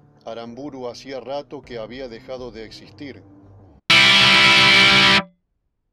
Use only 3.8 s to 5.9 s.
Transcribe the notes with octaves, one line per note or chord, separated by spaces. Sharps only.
G3 E4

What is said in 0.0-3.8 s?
Aramburu hacía rato que había dejado de existir.